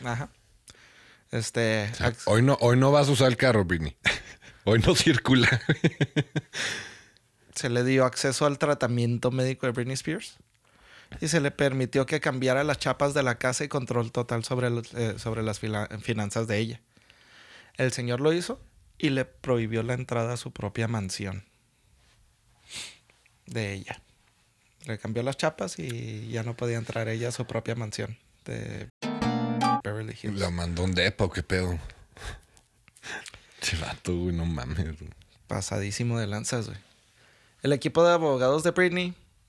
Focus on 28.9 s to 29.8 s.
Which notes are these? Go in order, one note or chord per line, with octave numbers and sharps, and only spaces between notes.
D#3 A3 B3
B2 A3 A#3 D4 F5 F#5
C#4 G5 D6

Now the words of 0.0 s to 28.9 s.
Ajá. Este. hoy, no, hoy no vas a usar el carro, Britney. hoy no circula. se le dio acceso al tratamiento médico de Britney Spears y se le permitió que cambiara las chapas de la casa y control total sobre, eh, sobre las finanzas de ella. El señor lo hizo y le prohibió la entrada a su propia mansión de ella. Le cambió las chapas y ya no podía entrar ella a su propia mansión de